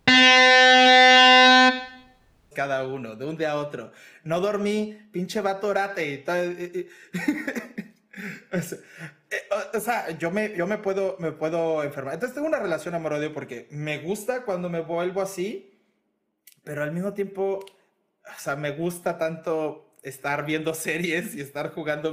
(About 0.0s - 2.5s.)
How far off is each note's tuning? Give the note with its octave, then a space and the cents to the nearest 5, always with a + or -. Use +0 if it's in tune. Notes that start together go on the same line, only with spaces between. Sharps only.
C4 -45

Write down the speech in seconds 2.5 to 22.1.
cada uno, de un día a otro. No dormí, pinche vato orate y o sea, yo me, yo me puedo, me puedo enfermar. Entonces tengo una relación amor-odio porque me gusta cuando me vuelvo así, pero al mismo tiempo, o sea, me gusta tanto estar viendo series y estar jugando